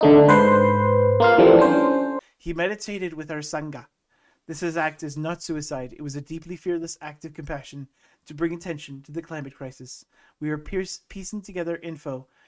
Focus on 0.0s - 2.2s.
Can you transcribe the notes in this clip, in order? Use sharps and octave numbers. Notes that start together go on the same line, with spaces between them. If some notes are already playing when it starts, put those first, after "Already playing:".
D3 A3 D#4
G#2 B4 C5 C6
A#3 F4 F5
E3 F3 G3 A3 C4
C#4 D4 C5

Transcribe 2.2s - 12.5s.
He meditated with our Sangha. This is act is not suicide. It was a deeply fearless act of compassion to bring attention to the climate crisis. We are pierce- piecing together info,